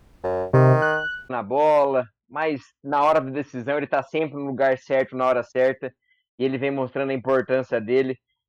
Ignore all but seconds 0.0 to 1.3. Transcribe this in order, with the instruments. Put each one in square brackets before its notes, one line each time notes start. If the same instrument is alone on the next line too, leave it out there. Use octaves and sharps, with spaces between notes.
[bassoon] F#2
[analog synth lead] C3 [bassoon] D#3
[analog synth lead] F#6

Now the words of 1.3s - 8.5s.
na bola, mas na hora da decisão ele está sempre no lugar certo, na hora certa, e ele vem mostrando a importância dele.